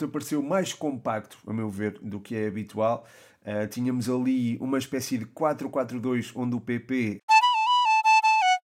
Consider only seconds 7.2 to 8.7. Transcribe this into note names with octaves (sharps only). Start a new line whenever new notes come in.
A5
B5
A5
B5
A5
A5
A5
F#5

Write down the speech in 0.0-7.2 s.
apareceu mais compacto, a meu ver, do que é habitual. Uh, tínhamos ali uma espécie de 4-4-2 onde o PP